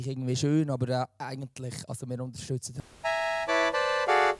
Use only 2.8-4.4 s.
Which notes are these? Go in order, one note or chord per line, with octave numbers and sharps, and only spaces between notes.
E5 G#5 A#5
E4 B4 C#5 A5 B5 D6
B4 C5 D5 A5 B5
F#4 G#4 A4 D5 F5 F#5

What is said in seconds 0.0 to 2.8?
ich irgendwie schön, aber äh, eigentlich, also wir unterstützen